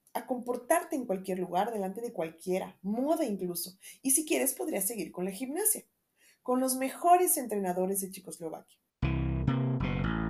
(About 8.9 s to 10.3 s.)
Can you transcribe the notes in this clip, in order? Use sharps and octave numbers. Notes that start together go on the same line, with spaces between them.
C2 E3
C3 A#3
F#1 B2
A1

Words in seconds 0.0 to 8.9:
a comportarte en cualquier lugar, delante de cualquiera, moda incluso. Y si quieres, podrías seguir con la gimnasia, con los mejores entrenadores de Checoslovaquia.